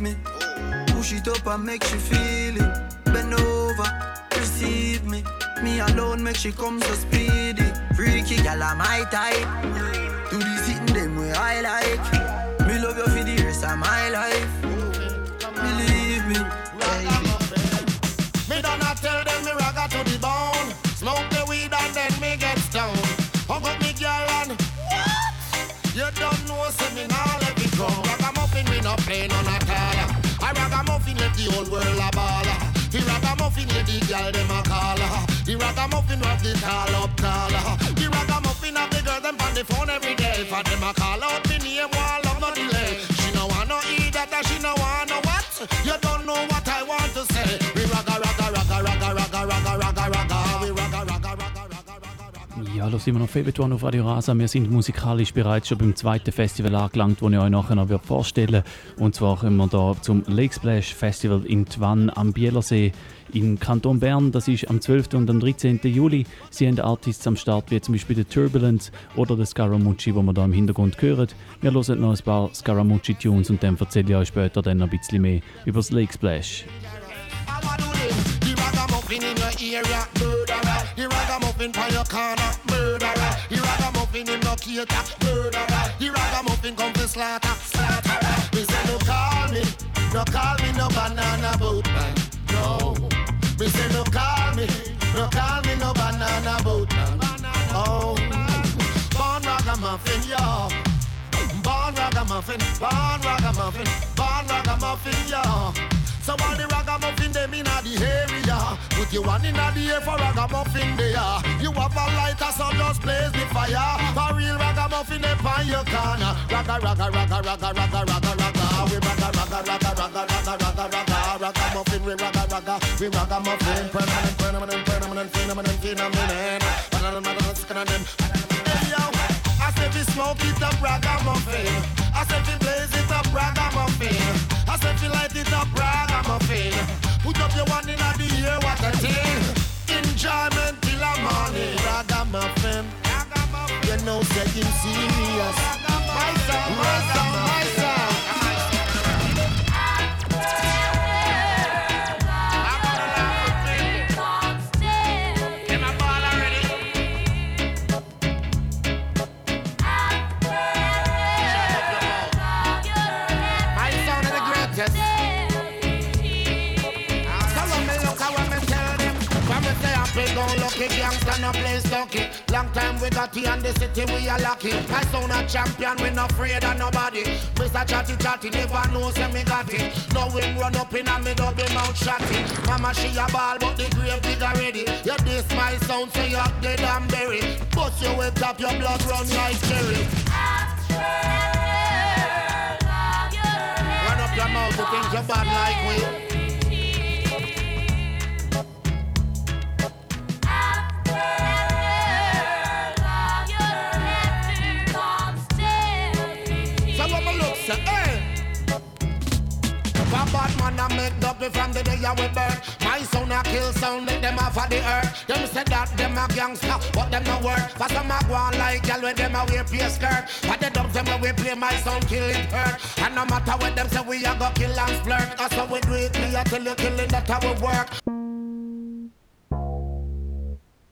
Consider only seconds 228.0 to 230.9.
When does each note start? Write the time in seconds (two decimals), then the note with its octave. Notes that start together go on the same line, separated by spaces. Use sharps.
228.07 A#3
229.51 C#2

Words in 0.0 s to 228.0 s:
me. Push it up and make you feel it. Bend over, receive me. Me alone make she come so speedy. Freaky gyal, I'm my type. Do the sitting them way I like. Me love you for the rest of my life. Believe me, baby. Me donna tell them me ragga to the bone. Smoke the weed and then me get stoned. Hug up me girl and what? You don't know, say me now let it go. Ragamuffin me no play none at all. I ragamuffin let the whole world a ball. The ragamuffin lady girl them a call The ragamuffin have the tall up tall The ragamuffin have the girl them on the phone every day. For them a call out me name while love no delay. She no want no eat that she no want no what. You don't know what I want to say. We raga raga raga raga raga raga raga raga Ja, da sind wir noch One auf Radio Rasa. Wir sind musikalisch bereits schon beim zweiten Festival angelangt, das ich euch nachher noch vorstellen werde. Und zwar kommen wir da zum Lake Splash Festival in Twann am Bielersee im Kanton Bern. Das ist am 12. und am 13. Juli. Sie haben Artists am Start, wie zum Beispiel The Turbulence oder The Scaramucci, wo wir da im Hintergrund hören. Wir hören noch ein paar Scaramucci-Tunes und dann erzähle ich euch später dann ein bisschen mehr über das Lake Splash. Ragamuffin in your corner, murderer. The ragamuffin in no cater, murderer. The ragamuffin come to slaughter, slaughterer. Me say no call me, no call me no banana boat man, no. Me say no call me, no call me no banana boat man. Oh, born ragamuffin, yo. Born ragamuffin, born ragamuffin, born ragamuffin, yo. So all the ragamuffin them in the area Put you one in the air for ragamuffin there You have a lighter so just blaze the fire For real ragamuffin them on your corner Raga raga raga raga raga raga raga We raga raga raga raga raga raga raga Ragamuffin we raga raga We ragamuffin Permanent permanent permanent phenomenon phenomenon Hey yo I if you smoke it up, ragamuffin. I said you blaze it up, ragamuffin. I said you light it up, ragamuffin. Put up your one in the air, what a thing. Enjoyment till the morning, ragamuffin. You know, him serious. My song, my song, my song. lucky gangsta no play lucky. Long time we got here in the city we are lucky. I sound a champion, we not afraid of nobody. Mr. Chatty Chatty never knows say me got it. No him run up in a me double mouth shotty. Mama she a ball but the grave digger ready. You this my sound so you dead and buried. Bust your way top your blood run like cherry. Run up your mouth, you think you bad like we. A make double from the day I we birth. My son a kill sound, let them off of the earth. Them say that them a gangster, but them no work. For some a go on like y'all with them a wear pay skirt. But the dubs them when we play my sound kill it hurt. And no matter what them say we a go kill and flirt. That's how we do it, me a tell you killing that how we work.